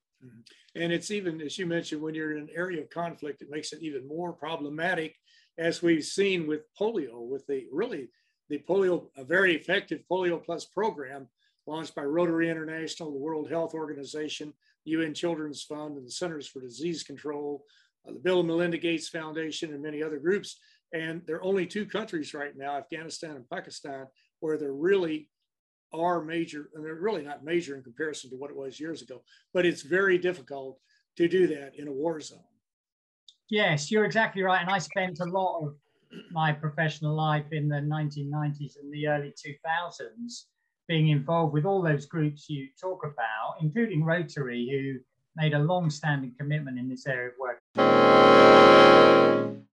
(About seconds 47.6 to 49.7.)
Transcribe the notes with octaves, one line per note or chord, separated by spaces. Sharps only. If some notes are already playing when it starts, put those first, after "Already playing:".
A#2 D#3 G#3 C4 C#4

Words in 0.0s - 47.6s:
Mm-hmm. And it's even, as you mentioned, when you're in an area of conflict, it makes it even more problematic, as we've seen with polio, with the really the polio, a very effective polio plus program launched by Rotary International, the World Health Organization, UN Children's Fund, and the Centers for Disease Control, uh, the Bill and Melinda Gates Foundation, and many other groups. And there are only two countries right now, Afghanistan and Pakistan, where they're really are major, and they're really not major in comparison to what it was years ago, but it's very difficult to do that in a war zone. Yes, you're exactly right. And I spent a lot of my professional life in the 1990s and the early 2000s being involved with all those groups you talk about, including Rotary, who made a long standing commitment in this area of work.